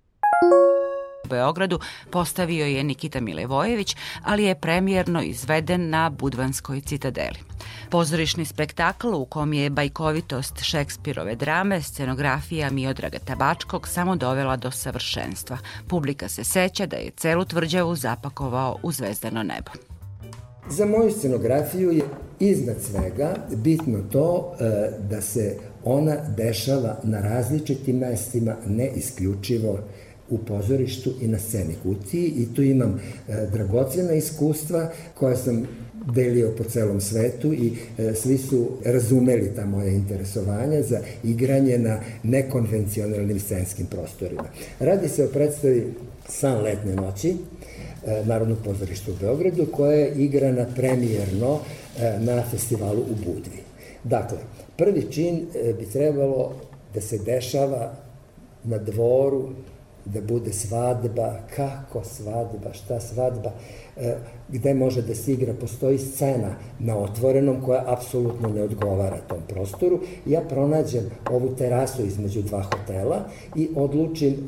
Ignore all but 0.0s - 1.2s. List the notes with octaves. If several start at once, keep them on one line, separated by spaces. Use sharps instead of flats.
G#5
F5
F4
C#5